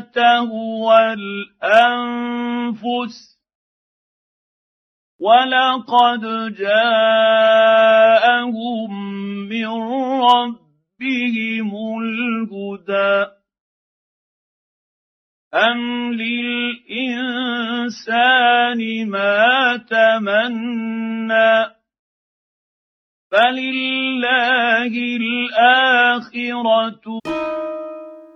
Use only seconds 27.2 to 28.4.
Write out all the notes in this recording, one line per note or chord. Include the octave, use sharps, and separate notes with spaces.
D#4 E4 D#5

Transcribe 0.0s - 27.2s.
تهوى الانفس ولقد جاءهم من ربهم الهدى أم للإنسان ما تمنى فلله الاخره